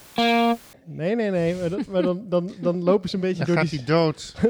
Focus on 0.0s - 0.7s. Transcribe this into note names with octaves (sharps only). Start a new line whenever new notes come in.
A#3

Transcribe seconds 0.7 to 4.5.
nee, nee, nee, maar, dat- maar dan, dan, dan lopen ze een beetje Dan door gaat die hij dood.